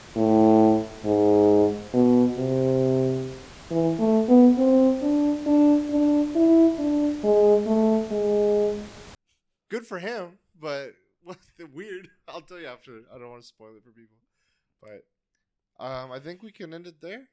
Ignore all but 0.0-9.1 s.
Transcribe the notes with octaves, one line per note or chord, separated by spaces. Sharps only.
A2
G#2
B2
C3
E3
A3
B3
C4
D4
D4
D4
E4
D4
G#3
A3
G#3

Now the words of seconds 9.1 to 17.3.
Good for him, but what the weird? I'll tell you after. I don't want to spoil it for people, but um, I think we can end it there.